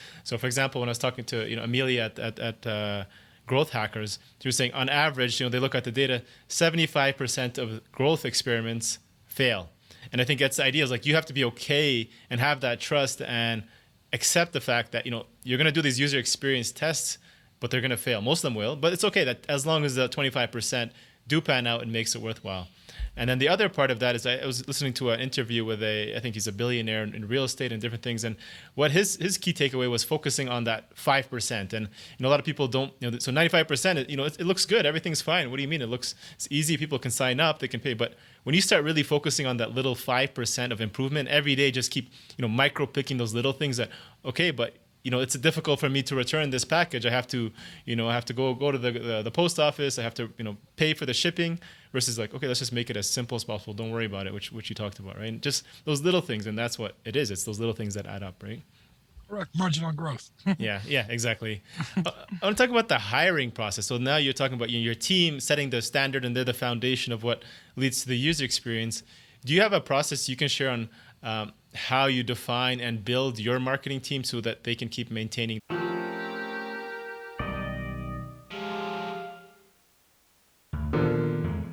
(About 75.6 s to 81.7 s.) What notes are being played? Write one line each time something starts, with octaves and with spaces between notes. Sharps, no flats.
F3 A3 C4 C#4 G4 A#4
B1 D#3 G3 D5 D#5
F3 F#3 G#3 G4 F5
D2
A#2 D3 D#3 F3 A#3 B3
E2 G#3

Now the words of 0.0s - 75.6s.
So, for example, when I was talking to you know Amelia at at, at uh, Growth Hackers, she was saying on average, you know, they look at the data, 75% of growth experiments fail. And I think that's the idea is like you have to be okay and have that trust and accept the fact that you know you're going to do these user experience tests but they're going to fail most of them will but it's okay that as long as the 25% do pan out and makes it worthwhile and then the other part of that is I was listening to an interview with a I think he's a billionaire in, real estate and different things. And what his his key takeaway was focusing on that 5% and you know a lot of people don't you know so 95% you know it, it looks good. Everything's fine. What do you mean? It looks it's easy. People can sign up. They can pay. But when you start really focusing on that little 5% of improvement every day just keep you know micro picking those little things that okay but you know it's difficult for me to return this package. I have to you know i have to go go to the, the, the post office. I have to you know pay for the shipping versus like okay let's just make it as simple as possible. Don't worry about it which which you talked about right? And just those little things and that's what it is. It's those little things that add up right? Correct. Marginal growth. Yeah yeah exactly. Uh, i want to talk about the hiring process. So now you're talking about your team setting the standard and they're the foundation of what leads to the user experience. Do you have a process you can share on um, how you define and build your marketing team so that they can keep maintaining